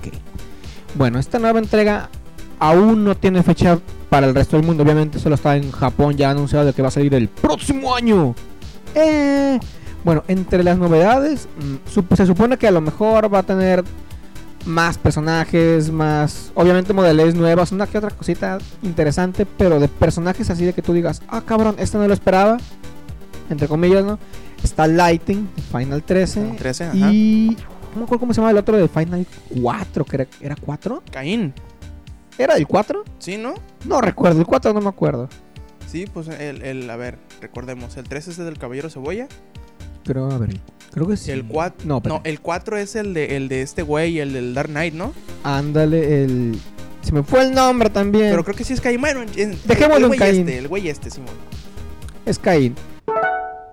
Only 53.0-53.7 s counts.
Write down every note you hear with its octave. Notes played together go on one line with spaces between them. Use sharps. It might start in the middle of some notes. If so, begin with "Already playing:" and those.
A4
E5
F#5